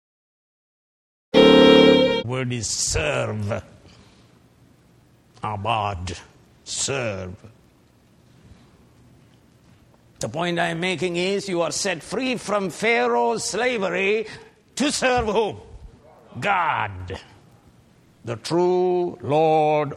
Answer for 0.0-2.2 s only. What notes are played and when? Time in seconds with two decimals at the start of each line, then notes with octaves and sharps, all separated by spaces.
1.34 D1 A4 A#4 C5